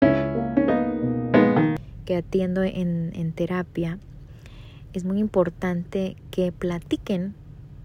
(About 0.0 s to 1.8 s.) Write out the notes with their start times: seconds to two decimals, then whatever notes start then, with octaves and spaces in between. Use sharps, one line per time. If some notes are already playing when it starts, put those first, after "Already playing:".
0.02 C#2 C#4 E4
0.35 A#3
0.57 C#4
0.68 A#3 B3 D#4
1.01 B2
1.34 G#3 A#3 B3
1.56 D#3